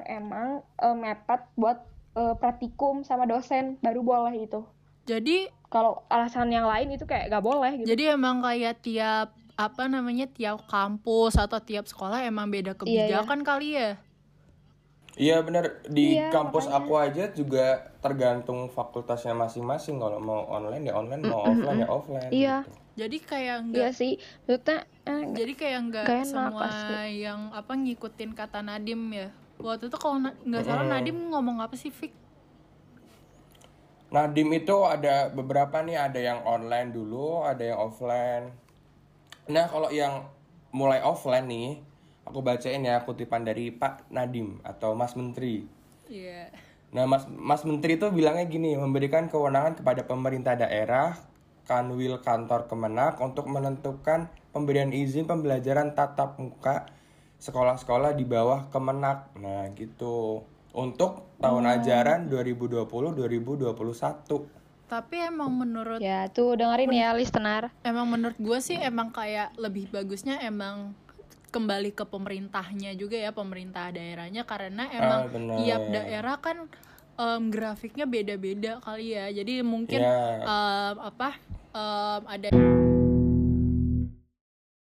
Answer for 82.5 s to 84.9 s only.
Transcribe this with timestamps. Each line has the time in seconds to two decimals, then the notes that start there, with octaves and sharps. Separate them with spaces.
82.51 D#1 B2 E3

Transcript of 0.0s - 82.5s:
emang eh, mepet buat eh, praktikum sama dosen baru boleh itu jadi kalau alasan yang lain itu kayak gak boleh gitu jadi emang kayak tiap apa namanya tiap kampus atau tiap sekolah emang beda kebijakan kali ya Iya benar di Iya, kampus makanya. aku aja juga tergantung fakultasnya masing-masing. Kalau mau online ya online, mau offline ya offline. Iya. gitu. Jadi kayak enggak iya sih maksudnya eh, jadi kayak nggak Gak enak semua pasti. yang apa ngikutin kata Nadim ya waktu itu kalau na- nggak salah Nadim ngomong apa sih Fik Nadim itu ada beberapa nih, ada yang online dulu, ada yang offline. Nah kalau yang mulai offline nih, aku bacain ya kutipan dari Pak Nadim atau Mas Menteri. Iya Nah, Mas Mas Menteri itu bilangnya gini, memberikan kewenangan kepada pemerintah daerah, kanwil kantor Kemenak untuk menentukan pemberian izin pembelajaran tatap muka sekolah-sekolah di bawah Kemenak. Nah, gitu. Untuk tahun ajaran 2020-2021. tapi emang menurut ya tuh dengerin ya listener emang menurut gue sih emang kayak lebih bagusnya emang kembali ke pemerintahnya juga ya pemerintah daerahnya karena emang Ah, bener. tiap daerah kan em, grafiknya beda-beda kali ya jadi mungkin Ya. em, apa em, ada